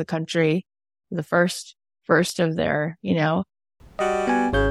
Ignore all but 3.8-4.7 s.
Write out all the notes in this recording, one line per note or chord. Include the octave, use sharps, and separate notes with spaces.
G3 F#4 D#5
B3 G#5
G#1 C#3 C#5 G6